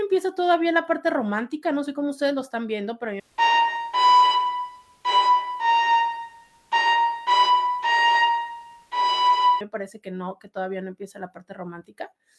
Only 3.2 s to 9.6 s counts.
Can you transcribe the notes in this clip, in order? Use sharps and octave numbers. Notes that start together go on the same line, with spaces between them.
A#5
B5
B5
A#5
A#5
B5
A#5
B5